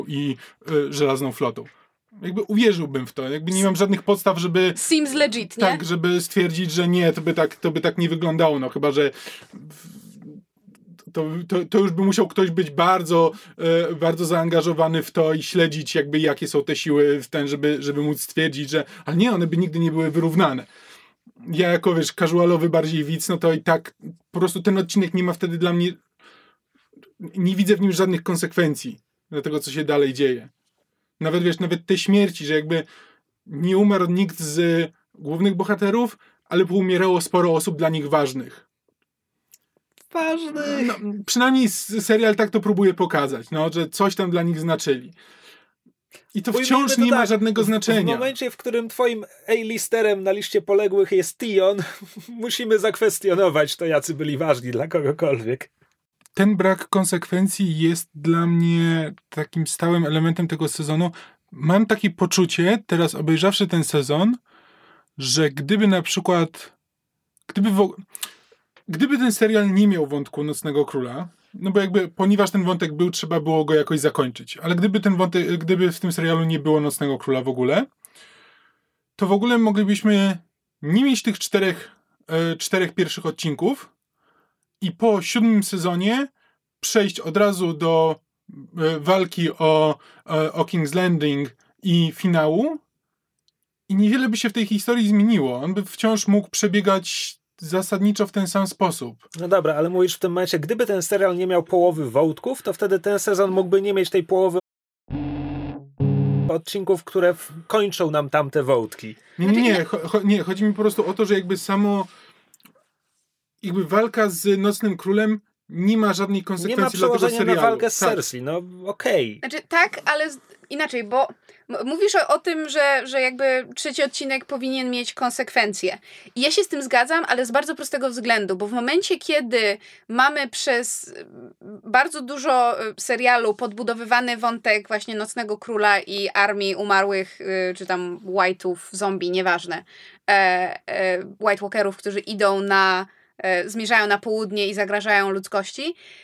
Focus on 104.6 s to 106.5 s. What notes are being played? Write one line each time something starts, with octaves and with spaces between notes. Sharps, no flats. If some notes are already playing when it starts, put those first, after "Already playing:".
F1 C#3 D4
G#2 C#3 G3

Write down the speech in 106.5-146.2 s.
odcinków, które kończą nam tamte wątki. Nie, nie, nie, cho, nie. Chodzi mi po prostu o to, że jakby samo jakby walka z Nocnym Królem nie ma żadnej Nie konsekwencji ma dla tego serialu. na walkę z Tak. Cersei, no okej. Znaczy tak, ale z- inaczej, bo mówisz o, o tym, że, że jakby trzeci odcinek powinien mieć konsekwencje. I ja się z tym zgadzam, ale z bardzo prostego względu, bo w momencie, kiedy mamy przez bardzo dużo y, serialu podbudowywany wątek właśnie Nocnego Króla i armii umarłych, y, czy tam White'ów, zombie, nieważne, e, e, White Walkerów, którzy idą na, zmierzają na południe i zagrażają ludzkości,